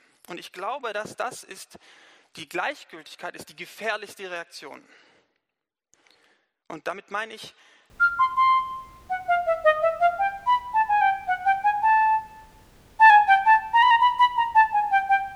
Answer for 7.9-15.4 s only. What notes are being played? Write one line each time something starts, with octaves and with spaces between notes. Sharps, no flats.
F6
C6
C6
F#5
F5
E5
D#5
E5
F5
G5
B5
A5
G#5
G5
F#5
G5
G#5
A5
A5
G#5
G5
A5
A#5
B5
A#5
B5
B5
A#5
A5
G#5
G5
G5